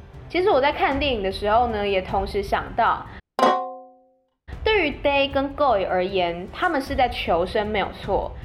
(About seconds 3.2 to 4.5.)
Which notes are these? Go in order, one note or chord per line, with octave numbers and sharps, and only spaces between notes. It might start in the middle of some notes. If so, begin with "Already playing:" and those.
C4 F#4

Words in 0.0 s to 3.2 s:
其实我在看电影的时候呢，也同时想到，